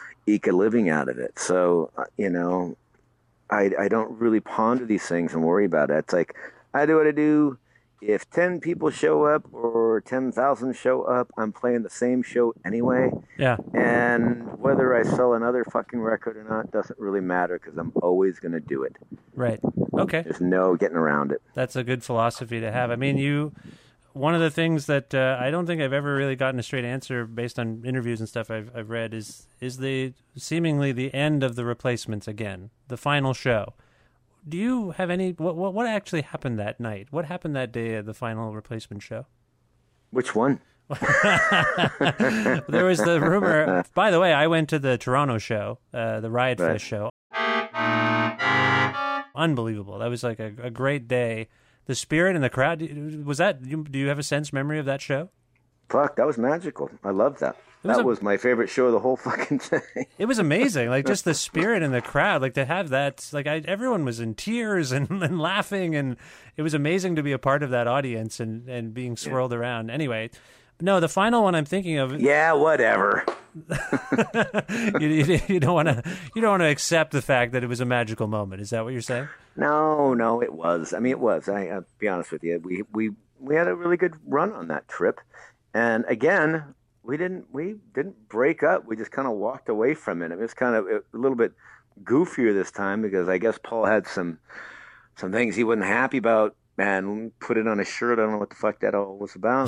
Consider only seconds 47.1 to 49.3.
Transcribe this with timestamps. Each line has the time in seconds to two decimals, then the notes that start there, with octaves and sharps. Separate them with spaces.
47.33 A3 A#3 G4 G#4
47.73 A#2 A3 D#4
48.38 G#2 C3 A#4 F5 B5
48.92 C#4 D5